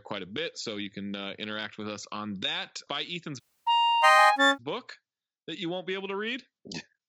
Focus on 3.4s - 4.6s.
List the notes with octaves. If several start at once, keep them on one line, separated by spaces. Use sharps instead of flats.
A#5
D#5 G5 C6
G#5
C#4 A6